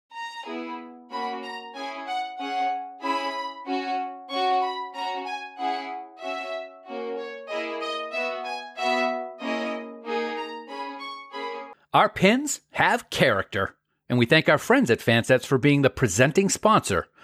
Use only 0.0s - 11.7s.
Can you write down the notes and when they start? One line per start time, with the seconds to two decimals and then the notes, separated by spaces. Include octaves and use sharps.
0.15 A#5
0.47 B3 E4 G#4
1.11 A#3 C#4 F#4 B5
1.43 A#5
1.75 C#4 E4 G#4 G#5
2.07 F#5
2.39 C#4 G#4 F#5
3.02 C#4 E4 G#4 B5
3.67 C#4 F#4
4.30 C#4 F#4 C#6
4.62 B5
4.94 C#4 F#4 A#5
5.25 G#5
5.58 C#4 E4 G#4 F#5
6.21 C#4 F#4 E5
6.86 A#3 C#4 F#4
7.17 C#5
7.49 A#3 E4 G#4 D#5
7.81 D#5
8.13 B3 F#4 E5
8.45 G#5
8.77 B3 F#4 E5
9.41 A#3 C#4 E4 G#4 D#5
10.04 A#3 D#4 G#4
10.36 A#5
10.68 C#4 G#4 B5
11.00 C#6
11.32 A#3 C#4 G#4 B5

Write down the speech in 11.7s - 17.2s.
Our pins have character. And we thank our friends at Fansets for being the presenting sponsor